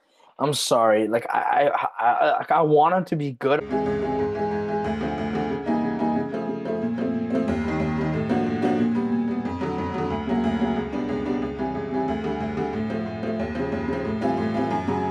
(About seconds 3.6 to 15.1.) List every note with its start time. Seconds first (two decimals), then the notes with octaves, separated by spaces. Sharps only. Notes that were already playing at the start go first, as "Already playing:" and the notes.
Already playing: C#2
3.69 C3 E3 G#3
3.86 C#2
4.02 C3 E3 G#3
4.19 G#2
4.35 E3 G#3
4.51 G#2
4.68 E3 G#3
4.84 D2
5.01 D3 F3
5.18 D2
5.33 D3 F3
5.50 C#3
5.66 E3 G3 A#3 D#4
5.84 C#3
5.99 E3 G3 A#3 D#4
6.16 C#3
6.32 F3 A3
6.48 C#3
6.65 F3 A3
6.82 A#2
6.98 F3 A3 C4
7.14 A#2
7.30 F3 A3 C4
7.48 D#2
7.63 D#3 G3
7.80 D#2
7.97 D#3 G3
8.14 A2
8.29 F3 A#3 D4 F#4
8.46 A2
8.62 F3 A#3 D4 F#4
8.79 A#2
8.95 G3 B3
9.12 A#2
9.28 G3 B3
9.45 F2
9.61 D3 F#3
9.78 F2
9.94 D3 F#3
10.10 D2
10.27 C#3 F#3 A#3
10.44 D2
10.59 C#3 F#3 A#3
10.76 C#2
10.93 B2 G3 B3 D4
11.09 C#2
11.26 B2 G3 B3 D4
11.42 C#2
11.58 C3 E3 G3
11.75 C#2
11.91 C3 E3 G3
12.08 D2
12.24 D3 G3
12.40 D2
12.57 D3 G3
12.73 A2
12.90 F3 A3
13.06 A2
13.23 F3 A3
13.39 D#2
13.55 C#3 F3
13.72 D#2
13.88 C#3 F3
14.05 A2
14.21 E3 G3 C4 F4
14.37 A2
14.54 E3 G3 C4 F4
14.70 F#2
14.87 C#3 F#3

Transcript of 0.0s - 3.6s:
I'm sorry. Like I, I, I, like, I want him to be good.